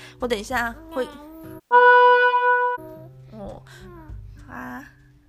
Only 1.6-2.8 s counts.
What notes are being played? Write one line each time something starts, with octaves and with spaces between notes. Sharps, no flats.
B4